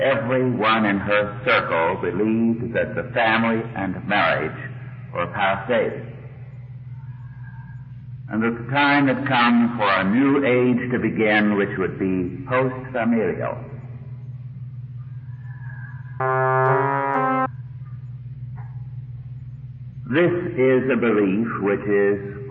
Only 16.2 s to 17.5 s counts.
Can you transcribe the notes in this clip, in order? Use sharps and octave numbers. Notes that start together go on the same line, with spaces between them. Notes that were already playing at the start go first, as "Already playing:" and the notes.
Already playing: C3
C#3
C4